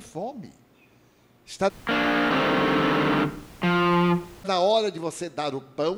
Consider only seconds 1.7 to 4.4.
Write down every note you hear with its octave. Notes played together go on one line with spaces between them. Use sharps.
A#3 D4
D3 D#3 G3 A3 C4
F3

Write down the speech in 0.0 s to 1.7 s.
fome. Está